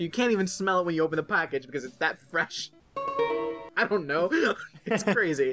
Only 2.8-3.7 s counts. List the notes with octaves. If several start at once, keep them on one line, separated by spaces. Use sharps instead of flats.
C#5
C#5
A#4
E4